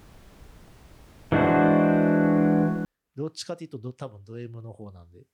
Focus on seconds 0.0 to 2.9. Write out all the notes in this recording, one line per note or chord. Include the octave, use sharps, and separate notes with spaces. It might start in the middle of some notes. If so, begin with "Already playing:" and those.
E3 G#3 D4 F#4 C5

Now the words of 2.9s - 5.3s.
どっちかというとど、多分ド M の方なんで。